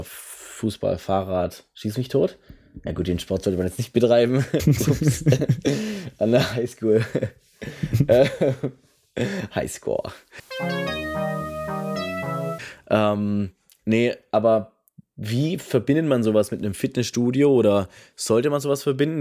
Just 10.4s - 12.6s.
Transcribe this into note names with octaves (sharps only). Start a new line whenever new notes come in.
C5
C#3 F3
C#5
D#2 D#5
D#3 G3
D#2
D#3 G3
F#2 E5
C#3 E3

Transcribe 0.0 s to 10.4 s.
ob Fußball, Fahrrad, schieß mich tot. Ja gut, den Sport sollte man jetzt nicht betreiben. An der Highschool. Highscore.